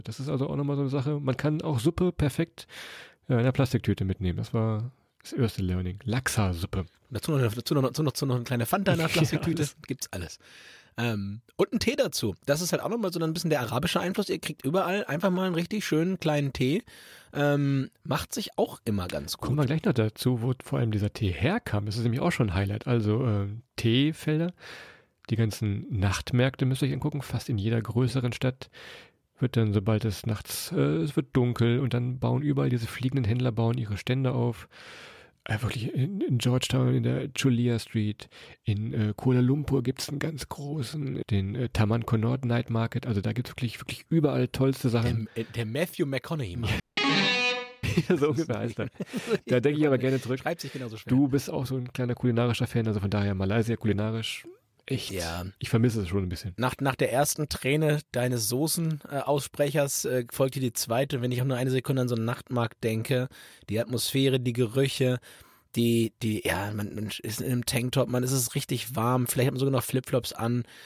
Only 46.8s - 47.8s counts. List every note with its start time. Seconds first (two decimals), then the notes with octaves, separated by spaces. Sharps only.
46.98 G#4
47.03 C#4
47.09 D#3
47.15 G3
47.20 B3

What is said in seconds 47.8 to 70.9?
ja, so ungefähr heißt er. Da denke ich aber gerne zurück. Schreibt sich genauso schwer. Du bist auch so ein kleiner kulinarischer Fan, also von daher Malaysia kulinarisch echt. Ja. Ich vermisse es schon ein bisschen. Nach, nach der ersten Träne deines Soßen-Aussprechers äh, folgte die zweite. Wenn ich auch nur eine Sekunde an so einen Nachtmarkt denke, die Atmosphäre, die Gerüche, die, die, ja, man, man ist in einem Tanktop, man ist es richtig warm, vielleicht hat man sogar noch Flipflops an.